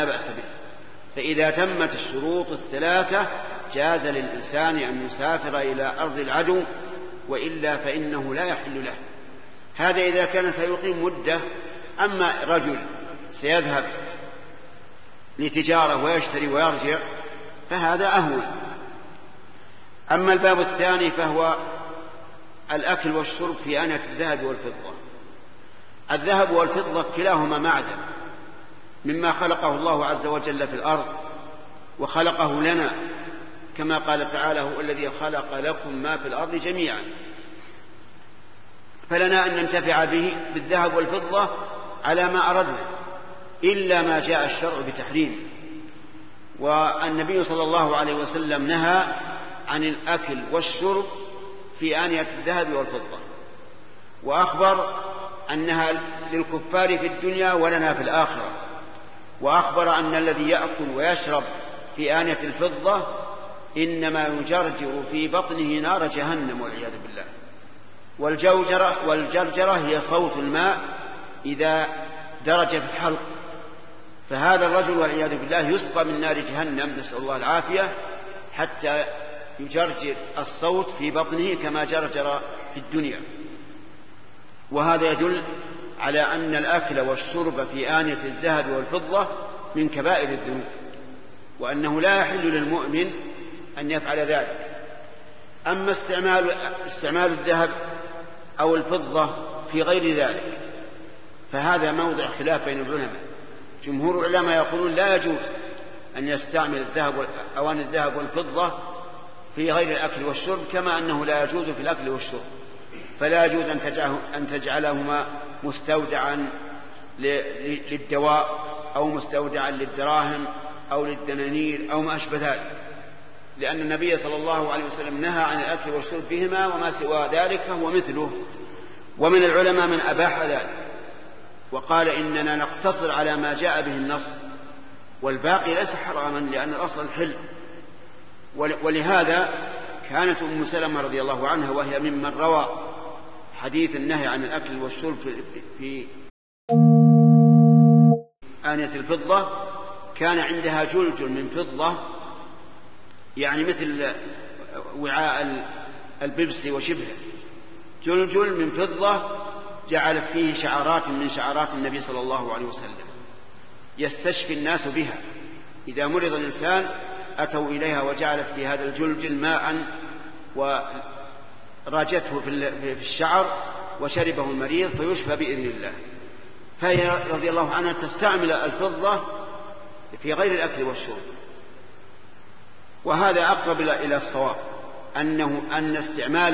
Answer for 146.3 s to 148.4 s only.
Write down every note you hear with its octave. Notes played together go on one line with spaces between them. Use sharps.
D#3 A#3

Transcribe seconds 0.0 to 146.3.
بأس به. فإذا تمت الشروط الثلاثة جاز للإنسان أن يسافر إلى أرض العدو وإلا فإنه لا يحل له. هذا إذا كان سيقيم مدة أما رجل سيذهب لتجارة ويشتري ويرجع فهذا أهون. أما الباب الثاني فهو الأكل والشرب في آنية الذهب والفضة. الذهب والفضة كلاهما معدن مما خلقه الله عز وجل في الأرض وخلقه لنا كما قال تعالى هو الذي خلق لكم ما في الأرض جميعا. فلنا أن ننتفع به بالذهب والفضة على ما أردنا. إلا ما جاء الشرع بتحريمه والنبي صلى الله عليه وسلم نهى عن الأكل والشرب في آنية الذهب والفضة. وأخبر أنها للكفار في الدنيا ولنا في الآخرة. وأخبر أن الذي يأكل ويشرب في آنية الفضة إنما يجرجر في بطنه نار جهنم والعياذ بالله. والجوجرة والجرجرة هي صوت الماء إذا درج في الحلق. فهذا الرجل والعياذ بالله يسقى من نار جهنم نسأل الله العافية حتى يجرجر الصوت في بطنه كما جرجر في الدنيا. وهذا يدل على أن الأكل والشرب في آنية الذهب والفضة من كبائر الذنوب وأنه لا يحل للمؤمن أن يفعل ذلك. أما استعمال استعمال الذهب أو الفضة في غير ذلك فهذا موضع خلاف بين العلماء. جمهور العلماء يقولون لا يجوز أن يستعمل الذهب أواني الذهب والفضة في غير الأكل والشرب كما أنه لا يجوز في الأكل والشرب. فلا يجوز أن تجعلهما مستودعا للدواء أو مستودعا للدراهم أو للدنانير أو ما أشبه ذلك. لأن النبي صلى الله عليه وسلم نهى عن الأكل والشرب بهما وما سوى ذلك هو مثله. ومن العلماء من أباح ذلك. وقال إننا نقتصر على ما جاء به النص والباقي ليس حراما لأن الأصل الحل. ولهذا كانت أم سلمة رضي الله عنها وهي ممن روى حديث النهي عن الأكل والشرب في